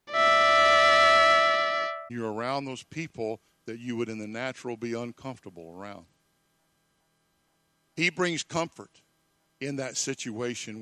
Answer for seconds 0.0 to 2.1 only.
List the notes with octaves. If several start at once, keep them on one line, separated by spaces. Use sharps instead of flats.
D5 E5